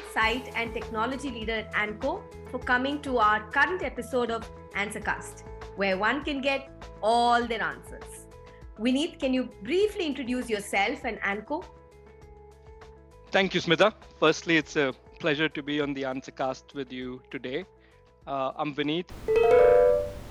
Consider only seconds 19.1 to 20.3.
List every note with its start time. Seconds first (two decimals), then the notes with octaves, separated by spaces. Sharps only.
19.28 A4
19.36 A#4
19.43 F5
19.51 B4
19.59 D5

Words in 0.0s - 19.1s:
Site and Technology Leader at Anko, for coming to our current episode of Answercast, where one can get all their answers. Vineet, can you briefly introduce yourself and Anko? Thank you, Smita. Firstly, it's a pleasure to be on the Answercast with you today. Uh, I'm Vineet.